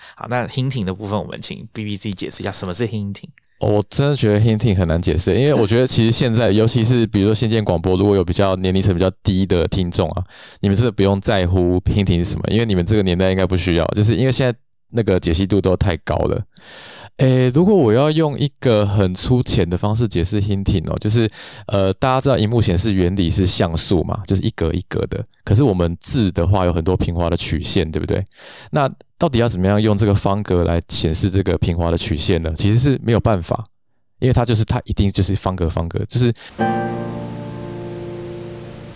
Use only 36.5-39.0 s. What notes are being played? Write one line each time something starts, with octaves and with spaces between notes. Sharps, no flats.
D2 A#2 F3 D5 G5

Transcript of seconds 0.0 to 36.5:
好，那 hinting 的部分，我们请 BBC 解释一下什么是 hinting。我真的觉得 hinting 很难解释，因为我觉得其实现在，尤其是比如说新建广播，如果有比较年龄层比较低的听众啊，你们真的不用在乎 hinting 是什么，因为你们这个年代应该不需要，就是因为现在 那个解析度都太高了。诶，如果我要用一个很粗浅的方式解释 hinting 哦，就是 呃，大家知道荧幕显示原理是像素嘛，就是一格一格的，可是我们字的话有很多平滑的曲线，对不对？那到底要怎么样用这个方格来显示这个平滑的曲线呢？其实是没有办法。因为它就是它一定就是方格方格，就是